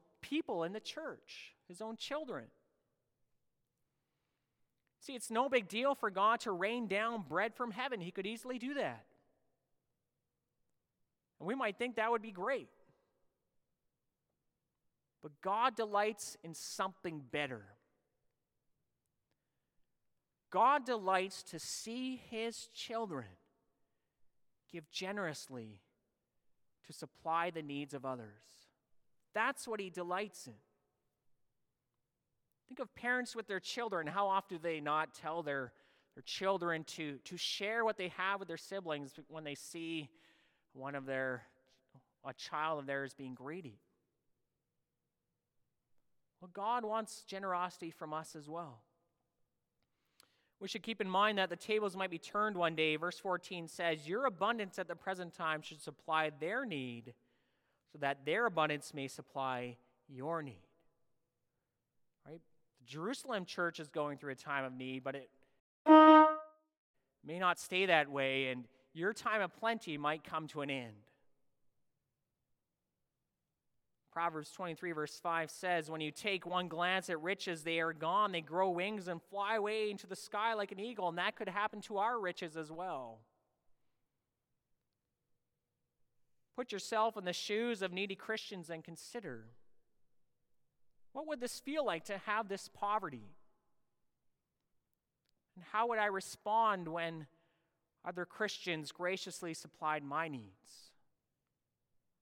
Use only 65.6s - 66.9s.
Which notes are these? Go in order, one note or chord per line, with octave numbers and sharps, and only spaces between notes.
D#4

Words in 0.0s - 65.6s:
people in the church, his own children. See, it's no big deal for God to rain down bread from heaven. He could easily do that. And we might think that would be great. But God delights in something better. God delights to see his children give generously to supply the needs of others. That's what he delights in. Think of parents with their children. How often do they not tell their, their children to, to share what they have with their siblings when they see one of their, a child of theirs being greedy? Well, God wants generosity from us as well. We should keep in mind that the tables might be turned one day. Verse 14 says, Your abundance at the present time should supply their need, so that their abundance may supply your need. Right? The Jerusalem church is going through a time of need, but it